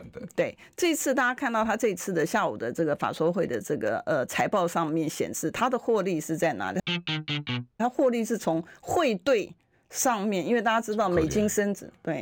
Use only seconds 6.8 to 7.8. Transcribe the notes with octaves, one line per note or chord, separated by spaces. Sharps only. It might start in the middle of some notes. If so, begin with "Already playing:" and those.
F3
D#3
D3
B2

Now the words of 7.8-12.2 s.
他获利是从汇兑上面，因为大家知道美金升值，对。